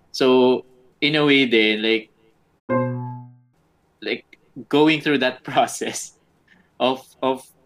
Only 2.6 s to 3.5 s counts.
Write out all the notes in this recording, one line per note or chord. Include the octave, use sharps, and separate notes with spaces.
B2 C5